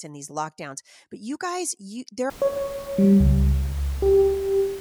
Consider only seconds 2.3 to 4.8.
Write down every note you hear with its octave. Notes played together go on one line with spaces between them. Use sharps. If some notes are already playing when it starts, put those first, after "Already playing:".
C#5
G3
C#2
G4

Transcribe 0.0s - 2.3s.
and these lockdowns. But you guys, you there